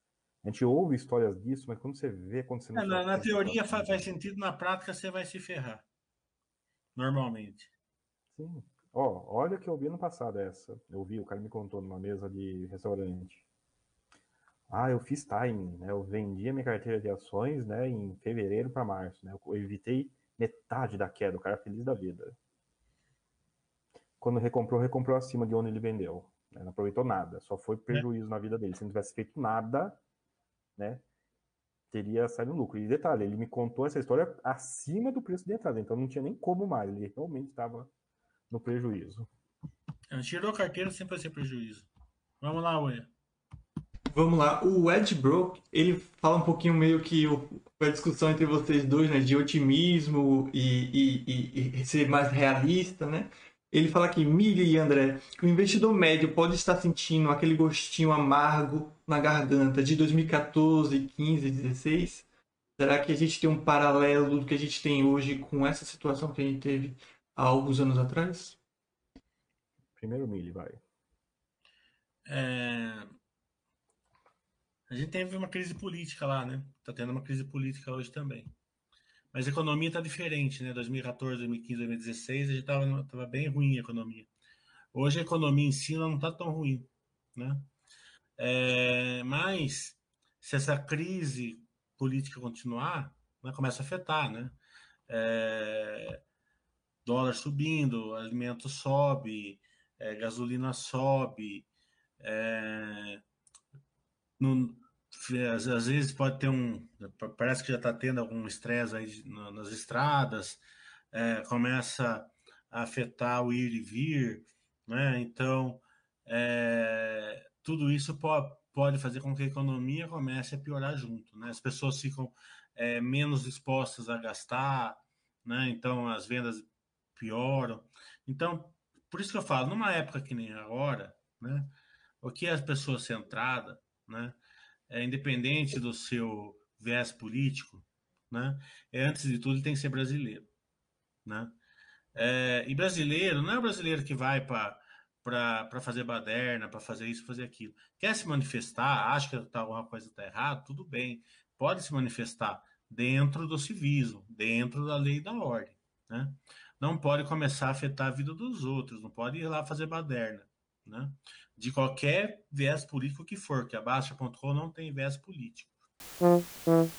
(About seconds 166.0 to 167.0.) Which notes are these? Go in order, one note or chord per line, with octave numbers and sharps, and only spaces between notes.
F3
E3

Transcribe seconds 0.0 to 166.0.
A gente ouve histórias disso, mas quando você vê acontecendo. É, na, na teoria faz, faz, sentido, na prática você vai se ferrar. Normalmente. Sim. Ó, olha que eu vi no passado essa. Eu vi, o cara me contou numa mesa de restaurante. Ah, eu fiz timing, né? Eu vendi a minha carteira de ações, né, em fevereiro para março, né? Eu evitei metade da queda, o cara feliz da vida. Quando recomprou, recomprou acima de onde ele vendeu. Né? Não aproveitou nada, só foi prejuízo é. na vida dele. Se não tivesse feito nada, né, teria saído lucro. E detalhe, ele me contou essa história acima do preço de entrada, então não tinha nem como mais, ele realmente estava no prejuízo. Tirou a carteira sempre vai ser prejuízo. Vamos lá, Ué. Vamos lá. O Ed Brook, ele fala um pouquinho meio que o, a discussão entre vocês dois, né, de otimismo e, e, e, e ser mais realista, né? Ele fala aqui, Mili e André, que o investidor médio pode estar sentindo aquele gostinho amargo na garganta de 2014, 15, 16. Será que a gente tem um paralelo do que a gente tem hoje com essa situação que a gente teve há alguns anos atrás? Primeiro Mili, vai. É... A gente teve uma crise política lá, né? Tá tendo uma crise política hoje também. Mas a economia está diferente, né? 2014, 2015, 2016, a gente estava tava bem ruim a economia. Hoje a economia em si não está tão ruim, né? É, mas se essa crise política continuar, né, começa a afetar, né? É, dólar subindo, alimento sobe, é, gasolina sobe, é, no, às, às, vezes pode ter um. Parece que já está tendo algum estresse aí nas estradas, é, começa a afetar o ir e vir, né? Então, é, tudo isso pode, pode fazer com que a economia comece a piorar junto, né? As pessoas ficam é, menos dispostas a gastar, né? Então, as vendas pioram. Então, por isso que eu falo, numa época que nem agora, né? O que as pessoas centradas, né? É, independente do seu viés político, né? É, antes de tudo, ele tem que ser brasileiro, né? É, e brasileiro não é o brasileiro que vai para fazer baderna, para fazer isso, fazer aquilo. Quer se manifestar, acha que tá, alguma coisa está errada, tudo bem. Pode se manifestar dentro do civismo, dentro da lei e da ordem. Né? Não pode começar a afetar a vida dos outros, não pode ir lá fazer baderna né? De qualquer viés político que for, que a Baixa.com não tem viés político,